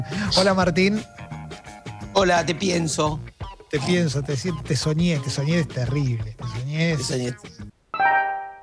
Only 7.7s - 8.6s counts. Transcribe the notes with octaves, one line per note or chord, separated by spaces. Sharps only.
E6
G5
A#5
G5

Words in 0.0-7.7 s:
Hola Martín, Hola, te pienso. te pienso, te, te soñé, te soñé es terrible. Te soñé, Te soñé.